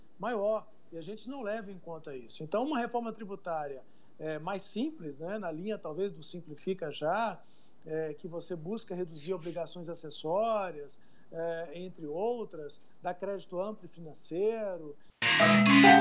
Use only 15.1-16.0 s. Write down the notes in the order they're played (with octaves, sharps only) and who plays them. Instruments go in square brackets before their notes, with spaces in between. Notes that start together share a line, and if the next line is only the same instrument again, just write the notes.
[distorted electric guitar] A#2 D#3
[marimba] B2 G#3 [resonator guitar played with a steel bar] E5
[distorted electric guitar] B3 G#4 [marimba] C#4 C6
[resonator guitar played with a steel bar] G4 [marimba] F5 F#5 A5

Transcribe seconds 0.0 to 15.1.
maior, e a gente não leva em conta isso. Então, uma reforma tributária é, mais simples, né, na linha talvez do simplifica já, é, que você busca reduzir obrigações acessórias, é, entre outras, dá crédito amplo e financeiro,